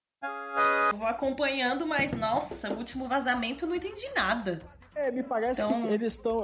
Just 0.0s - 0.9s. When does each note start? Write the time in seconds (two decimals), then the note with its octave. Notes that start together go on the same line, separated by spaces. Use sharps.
0.23 C#4 G#4 F5 G#5
0.56 B4 D#5